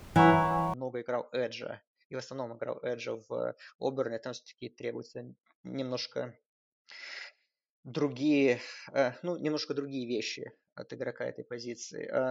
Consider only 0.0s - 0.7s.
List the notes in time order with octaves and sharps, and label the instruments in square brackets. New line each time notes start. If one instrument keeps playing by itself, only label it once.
[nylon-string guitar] E3 [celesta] C#5 F#5 A#5 C#6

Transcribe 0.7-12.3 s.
много играл эджа, и в основном играл эджа в Оберне, там все-таки требуется немножко другие, ну, немножко другие вещи от игрока этой позиции.